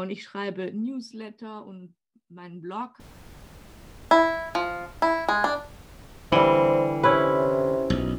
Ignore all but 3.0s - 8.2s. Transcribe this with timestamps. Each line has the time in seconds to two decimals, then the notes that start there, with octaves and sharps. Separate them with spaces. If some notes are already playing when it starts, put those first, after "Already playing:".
4.11 E4
4.55 F3
5.02 E4
5.28 G#3
5.44 D4
6.32 D3 E3 G3 C4
7.03 C3 C#4 E4 B4
7.90 B1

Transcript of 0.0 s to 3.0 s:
und ich schreibe Newsletter und meinen Blog